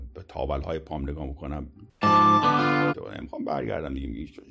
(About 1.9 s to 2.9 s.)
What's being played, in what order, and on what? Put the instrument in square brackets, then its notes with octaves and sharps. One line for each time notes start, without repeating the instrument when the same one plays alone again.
[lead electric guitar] G#2 F3 [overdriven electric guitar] A5 [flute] D6
[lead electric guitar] D3 B3
[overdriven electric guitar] F4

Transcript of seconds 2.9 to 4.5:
نمی‌خوام برگردم دیگه